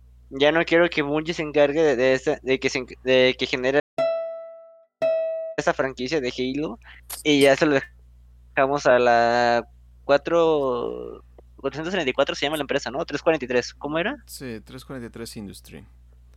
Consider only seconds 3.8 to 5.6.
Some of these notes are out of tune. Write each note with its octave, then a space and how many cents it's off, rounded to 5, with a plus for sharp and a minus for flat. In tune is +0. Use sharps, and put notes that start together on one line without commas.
E5 +0
E5 -30